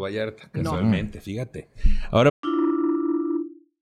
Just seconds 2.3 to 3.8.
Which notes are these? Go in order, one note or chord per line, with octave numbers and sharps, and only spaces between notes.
D4 E4 F4